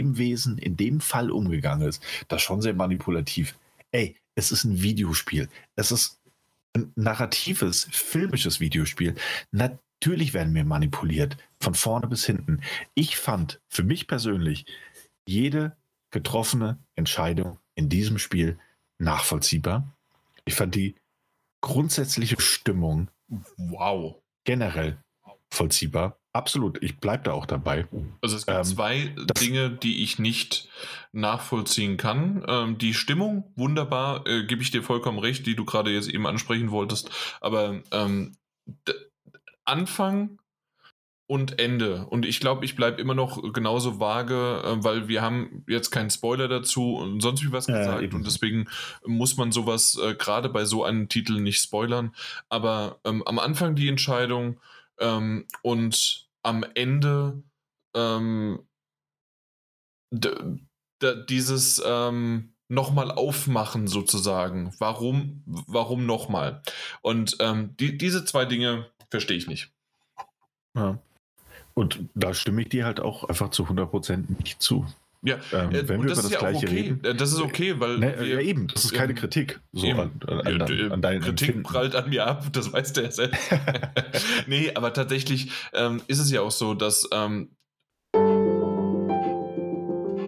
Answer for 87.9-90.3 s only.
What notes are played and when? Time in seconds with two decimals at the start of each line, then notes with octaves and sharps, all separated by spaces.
88.14 G2 A4
88.30 G2
88.46 F3
88.62 G2
88.77 G2
88.93 F3
89.09 F3 G5
89.26 F3
89.41 F3
89.57 F3
89.72 F3
89.89 F3
90.04 G3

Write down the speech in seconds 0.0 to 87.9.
dem Wesen in dem Fall umgegangen ist, das ist schon sehr manipulativ. Ey, es ist ein Videospiel. Es ist ein narratives, filmisches Videospiel. Natürlich werden wir manipuliert, von vorne bis hinten. Ich fand, für mich persönlich, jede getroffene Entscheidung in diesem Spiel nachvollziehbar. Ich fand die grundsätzliche Stimmung wow generell vollziehbar. Absolut, ich bleibe da auch dabei. Also es gibt ähm, zwei Dinge, die ich nicht nachvollziehen kann. Ähm, die Stimmung, wunderbar, äh, gebe ich dir vollkommen recht, die du gerade jetzt eben ansprechen wolltest. Aber ähm, Anfang und Ende. Und ich glaube, ich bleibe immer noch genauso vage, äh, weil wir haben jetzt keinen Spoiler dazu und sonst wie was gesagt. Ja, und deswegen muss man sowas äh, gerade bei so einem Titel nicht spoilern. Aber ähm, am Anfang die Entscheidung ähm, und am Ende ähm, dieses ähm, nochmal aufmachen sozusagen. Warum, warum nochmal? Und ähm, die, diese zwei Dinge verstehe ich nicht. Ja. Und da stimme ich dir halt auch einfach zu 100% nicht zu. Ja, ähm, äh, wenn wir über das, das Gleiche okay. reden. Äh, das ist okay, weil. Ne, wir, ja, eben, das ist keine Kritik. So an, an, an, an deinen Kritik Empfinden. prallt an mir ab, das weißt du ja selbst. nee, aber tatsächlich ähm, ist es ja auch so, dass ähm,